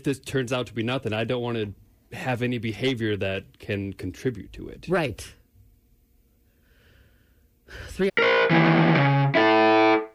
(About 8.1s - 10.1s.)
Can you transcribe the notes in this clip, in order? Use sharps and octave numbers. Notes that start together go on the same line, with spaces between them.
A#4 C5
D#2 E3
C#3
E4 A4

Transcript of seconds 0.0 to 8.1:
this turns out to be nothing, I don't want to have any behavior that can contribute to it. Right. Three